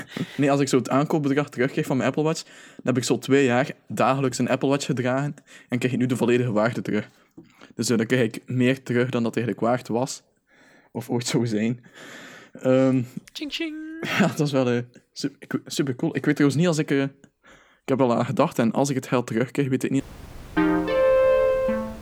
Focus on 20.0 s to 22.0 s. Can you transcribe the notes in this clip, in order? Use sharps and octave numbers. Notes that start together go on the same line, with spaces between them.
F3 D#4 G4
A4 C5 D5
A3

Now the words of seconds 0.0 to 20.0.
Nee, als ik zo het aankoopbedrag terugkrijg van mijn Apple Watch, dan heb ik zo twee jaar dagelijks een Apple Watch gedragen en krijg ik nu de volledige waarde terug. Dus eh, dan krijg ik meer terug dan dat eigenlijk waard was. Of ooit zou zijn. Ehm, Ching ching. ja, dat is wel eh, super cool. Ik weet trouwens niet als ik... eh, ik heb al aan gedacht en als ik het geld terugkrijg, weet ik niet